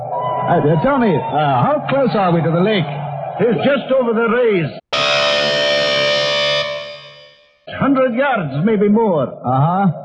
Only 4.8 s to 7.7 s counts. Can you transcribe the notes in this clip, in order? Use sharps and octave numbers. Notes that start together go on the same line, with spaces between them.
D5 E5